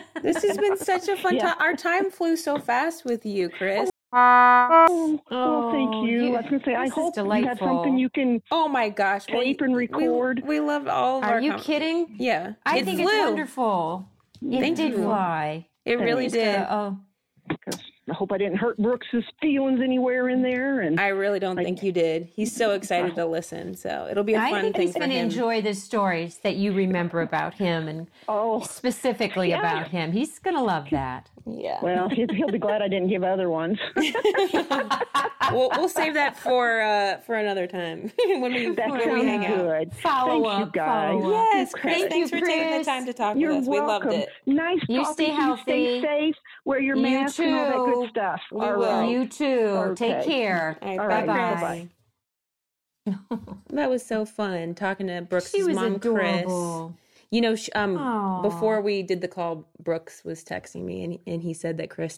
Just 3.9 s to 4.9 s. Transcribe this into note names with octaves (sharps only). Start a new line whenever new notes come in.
B3
E4